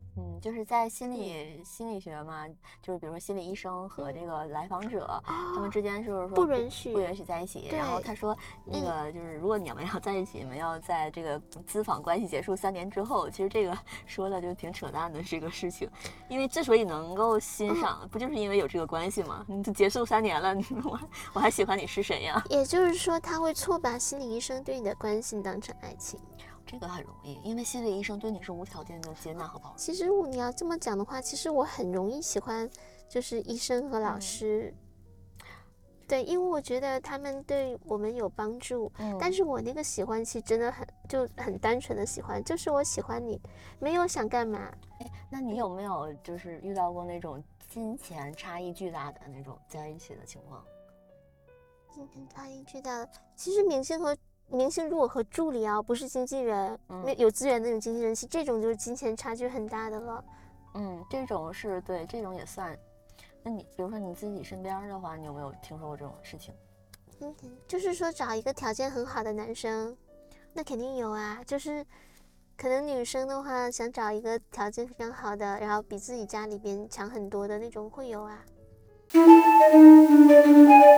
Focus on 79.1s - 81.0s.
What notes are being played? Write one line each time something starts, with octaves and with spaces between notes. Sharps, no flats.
E4
A5
D#5
D#4
D4
D5
D4
D4
G#5
D5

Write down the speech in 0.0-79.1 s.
嗯，就是在心理心理学嘛，就是比如说心理医生和这个来访者，他们之间就是说不允许不允许在一起。然后他说，那个就是如果你们要在一起，你们要在这个咨访关系结束三年之后。其实这个说的就挺扯淡的这个事情，因为之所以能够欣赏，不就是因为有这个关系吗？你结束三年了，你我我还喜欢你是谁呀？也就是说，他会错把心理医生对你的关心当成爱情。这个很容易，因为心理医生对你是无条件的接纳和包容。其实你要这么讲的话，其实我很容易喜欢，就是医生和老师。对，因为我觉得他们对我们有帮助。嗯。但是我那个喜欢其实真的很就很单纯的喜欢，就是我喜欢你，没有想干嘛。哎，那你有没有就是遇到过那种金钱差异巨大的那种在一起的情况？金钱差异巨大的，其实明星和。明星如果和助理啊，不是经纪人，没有资源那种经纪人，其实这种就是金钱差距很大的了。嗯，这种是对，这种也算。那你比如说你自己身边的话，你有没有听说过这种事情？嗯，就是说找一个条件很好的男生，那肯定有啊。就是可能女生的话想找一个条件非常好的，然后比自己家里边强很多的那种会有啊。